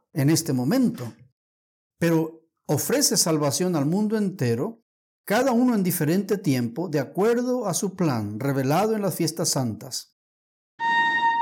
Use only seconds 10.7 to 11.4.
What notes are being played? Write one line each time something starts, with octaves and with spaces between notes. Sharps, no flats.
A#5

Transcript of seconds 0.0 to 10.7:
en este momento. Pero ofrece salvación al mundo entero, cada uno en diferente tiempo, de acuerdo a su plan revelado en las fiestas santas.